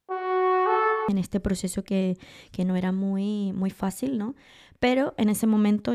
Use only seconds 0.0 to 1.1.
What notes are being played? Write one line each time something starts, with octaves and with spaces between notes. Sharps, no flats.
F#4
A4